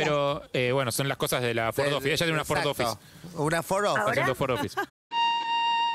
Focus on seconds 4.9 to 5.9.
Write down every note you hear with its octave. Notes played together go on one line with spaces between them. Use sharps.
A#5
A#5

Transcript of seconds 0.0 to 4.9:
pero eh, bueno, son las cosas de la Ford Office. Ella tiene una Ford. Office. Una Ford Office. Ford Office.